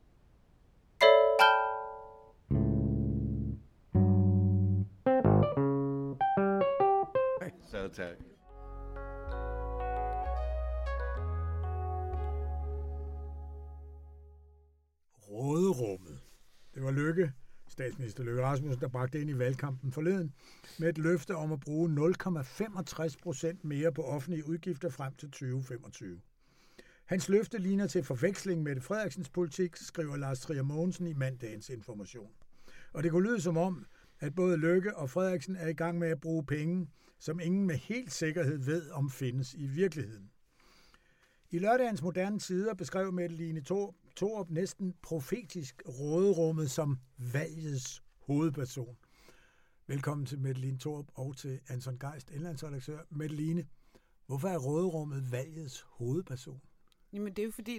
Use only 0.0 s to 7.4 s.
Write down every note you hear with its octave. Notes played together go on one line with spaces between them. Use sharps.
A4 C#5 D5 E5 B5 C7
G5 A5 B5 F6 G6 G7
C#2 A2
G2 F#3
C4
G#1
D5
C#3
G5
G3
C#5
G4
C5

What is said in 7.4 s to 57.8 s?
have. Selv tak. Råderummet. Det var Lykke, statsminister Løkke Rasmussen, der bragte ind i valgkampen forleden, med et løfte om at bruge 0,65 procent mere på offentlige udgifter frem til 2025. Hans løfte ligner til forveksling med Frederiksens politik, skriver Lars Trier Mogensen i mandagens information. Og det kunne lyde som om, at både Løkke og Frederiksen er i gang med at bruge penge, som ingen med helt sikkerhed ved om findes i virkeligheden. I lørdagens moderne tider beskrev Mette Line Torup næsten profetisk råderummet som valgets hovedperson. Velkommen til Mette Line Torup og til Anton Geist, indlandsredaktør. Mette Line, hvorfor er råderummet valgets hovedperson? Jamen det er jo fordi,